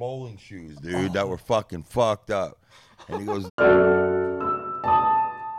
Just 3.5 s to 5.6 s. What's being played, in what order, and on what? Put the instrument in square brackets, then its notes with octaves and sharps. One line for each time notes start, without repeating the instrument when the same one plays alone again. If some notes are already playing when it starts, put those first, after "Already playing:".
[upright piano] F#2 F#4 A4 D5 F6
E6
A5 D#6